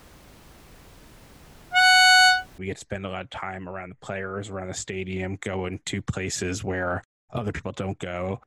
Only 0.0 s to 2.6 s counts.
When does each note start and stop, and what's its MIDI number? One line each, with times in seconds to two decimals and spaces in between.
1.74 2.36 78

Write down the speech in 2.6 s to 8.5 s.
We get to spend a lot of time around the players, around the stadium, going to places where other people don't go.